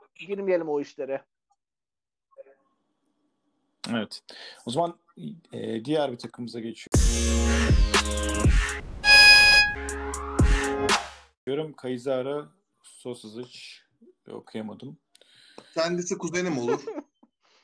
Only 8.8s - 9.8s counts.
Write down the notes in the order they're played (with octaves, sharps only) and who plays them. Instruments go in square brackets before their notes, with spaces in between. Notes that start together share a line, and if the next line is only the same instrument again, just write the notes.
[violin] G#5 D#7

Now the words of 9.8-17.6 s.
Diyorum Kayzara Sosizic okuyamadım. Kendisi kuzenim olur.